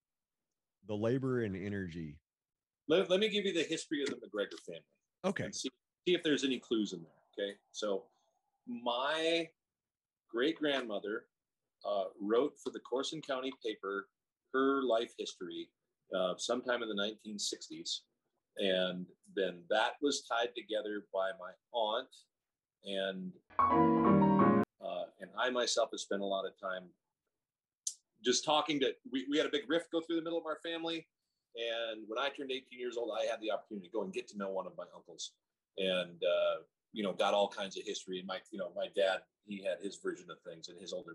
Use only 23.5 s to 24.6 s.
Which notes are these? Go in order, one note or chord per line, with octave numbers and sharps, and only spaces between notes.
C#6
E3 A#3 C#4 B5
B5
D#3 G3 C#4 C#6
A#5
A#2 G#3 C#4 C#6